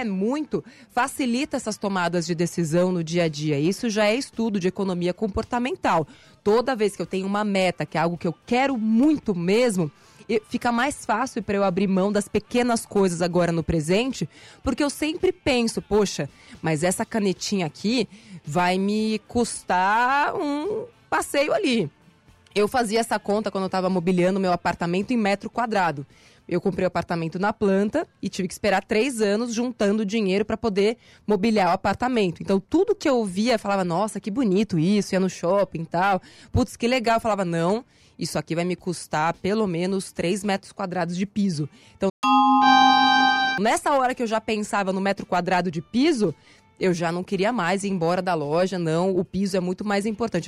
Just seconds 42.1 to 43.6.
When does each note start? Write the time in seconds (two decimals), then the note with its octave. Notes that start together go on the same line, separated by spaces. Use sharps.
42.23 C4 G#5 D#6
42.63 G5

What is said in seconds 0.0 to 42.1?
muito, facilita essas tomadas de decisão no dia a dia. Isso já é estudo de economia comportamental. Toda vez que eu tenho uma meta, que é algo que eu quero muito mesmo, fica mais fácil para eu abrir mão das pequenas coisas agora no presente, porque eu sempre penso, poxa, mas essa canetinha aqui vai me custar um passeio ali. Eu fazia essa conta quando eu estava mobiliando meu apartamento em metro quadrado. Eu comprei o apartamento na planta e tive que esperar três anos juntando dinheiro para poder mobiliar o apartamento. Então, tudo que eu via, falava, nossa, que bonito isso, ia no shopping e tal. Putz, que legal. Eu falava, não, isso aqui vai me custar pelo menos 3 metros quadrados de piso. Então,